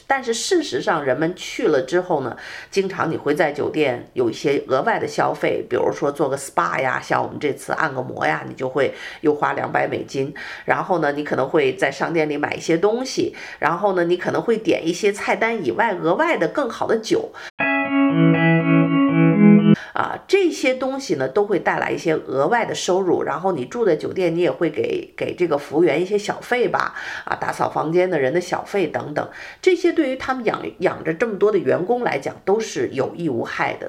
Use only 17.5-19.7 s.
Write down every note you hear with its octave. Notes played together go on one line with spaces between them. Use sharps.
C#4 E5 G#5
C#4
E3
E3 E5 G#5
C#4
C#4
E3
G#3
E3